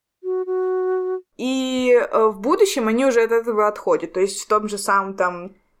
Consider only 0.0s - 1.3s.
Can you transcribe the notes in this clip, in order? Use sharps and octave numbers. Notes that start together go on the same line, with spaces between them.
F#4
F#4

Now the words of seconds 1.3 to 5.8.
И э, в будущем они уже от этого отходят. То есть в том же самом там